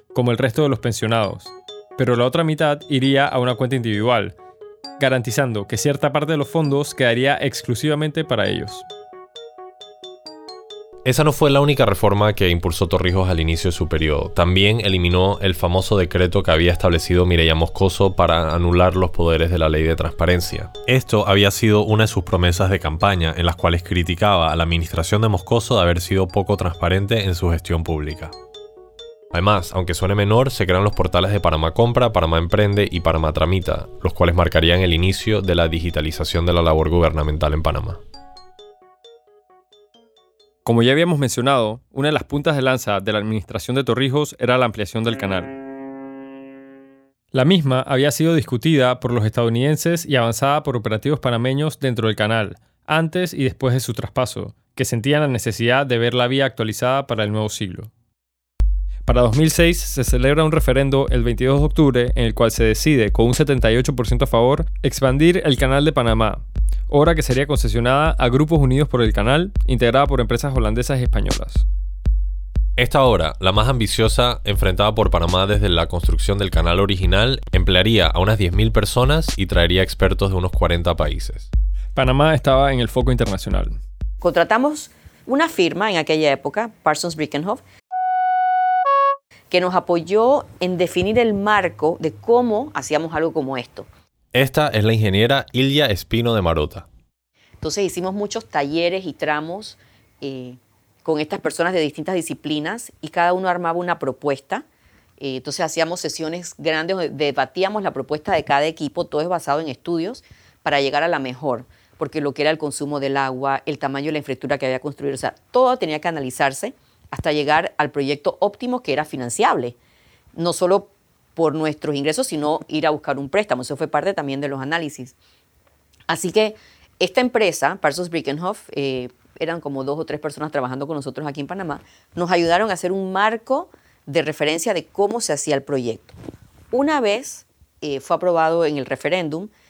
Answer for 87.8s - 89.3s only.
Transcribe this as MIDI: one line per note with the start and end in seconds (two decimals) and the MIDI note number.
87.94 88.81 78
88.85 89.12 73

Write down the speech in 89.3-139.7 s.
que nos apoyó en definir el marco de cómo hacíamos algo como esto. Esta es la ingeniera Ilya Espino de Marota. Entonces hicimos muchos talleres y tramos eh, con estas personas de distintas disciplinas y cada uno armaba una propuesta. Eh, entonces hacíamos sesiones grandes donde debatíamos la propuesta de cada equipo, todo es basado en estudios para llegar a la mejor porque lo que era el consumo del agua, el tamaño de la infraestructura que había construido, o sea, todo tenía que analizarse hasta llegar al proyecto óptimo que era financiable, no solo por nuestros ingresos, sino ir a buscar un préstamo. Eso fue parte también de los análisis. Así que esta empresa, Parsons Brickenhoff, eh, eran como dos o tres personas trabajando con nosotros aquí en Panamá, nos ayudaron a hacer un marco de referencia de cómo se hacía el proyecto. Una vez eh, fue aprobado en el referéndum,